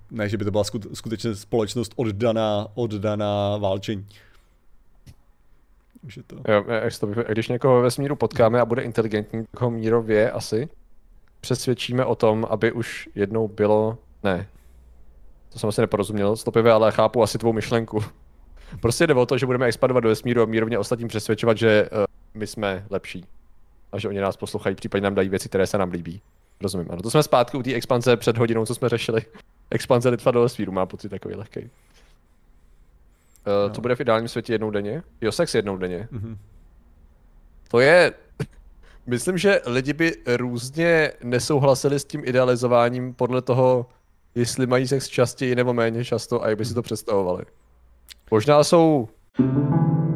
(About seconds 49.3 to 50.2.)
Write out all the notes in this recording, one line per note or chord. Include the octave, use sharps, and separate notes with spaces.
C3
D3
E3